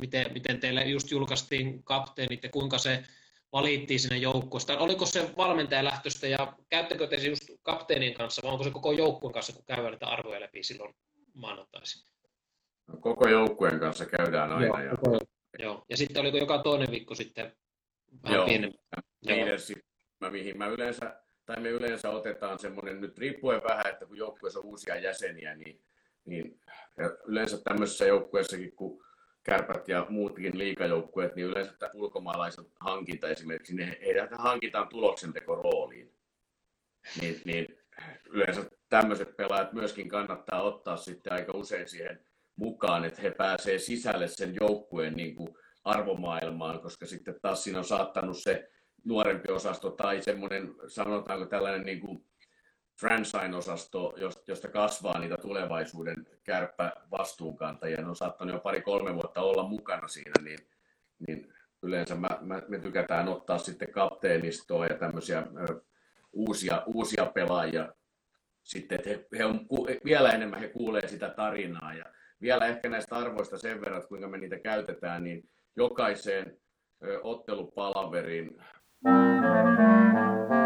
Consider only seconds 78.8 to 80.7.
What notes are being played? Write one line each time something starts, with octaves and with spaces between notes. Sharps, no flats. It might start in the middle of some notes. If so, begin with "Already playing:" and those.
A#2 G3 C4
A2 F3 A#3
A3
A#3
A#2 G3 A3
A2 G3 A#3
C3 A#3